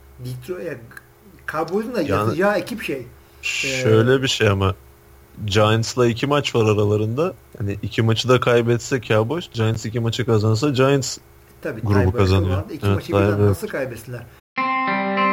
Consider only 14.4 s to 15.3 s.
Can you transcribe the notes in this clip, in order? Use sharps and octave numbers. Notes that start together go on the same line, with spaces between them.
C4
G3
C4